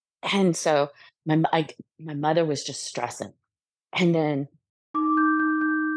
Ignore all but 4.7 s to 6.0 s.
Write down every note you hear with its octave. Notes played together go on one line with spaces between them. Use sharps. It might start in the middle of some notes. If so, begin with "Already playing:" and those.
D#4 D6
D#4 G6
D#4 G6
D#4 G6